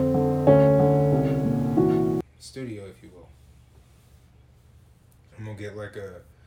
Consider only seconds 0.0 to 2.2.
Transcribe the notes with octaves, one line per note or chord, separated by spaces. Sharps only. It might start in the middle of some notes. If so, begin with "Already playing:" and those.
Already playing: F2 D3 C4
D3
D2 C#4
D3
C2
A#2
E3 F#4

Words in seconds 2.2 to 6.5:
studio, if you will. I'm gonna get like a